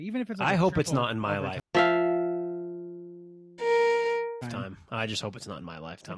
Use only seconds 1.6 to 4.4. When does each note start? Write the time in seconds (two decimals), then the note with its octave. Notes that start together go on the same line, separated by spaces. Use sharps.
1.74 F3 E5 F5
3.61 A#4